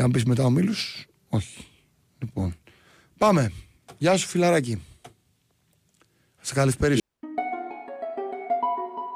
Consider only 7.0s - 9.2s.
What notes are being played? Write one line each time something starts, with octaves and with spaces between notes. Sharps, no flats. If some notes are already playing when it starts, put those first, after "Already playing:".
D#4
F#5
F4
G#5
C#5
E5
G4
F#5
F5
B5
F#4
B5